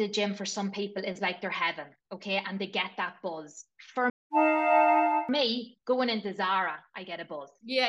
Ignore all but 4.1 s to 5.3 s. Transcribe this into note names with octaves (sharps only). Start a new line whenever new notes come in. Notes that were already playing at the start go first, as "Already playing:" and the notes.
D#4 F5 A5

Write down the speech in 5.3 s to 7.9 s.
me, going into Zara, I get a buzz. Yeah,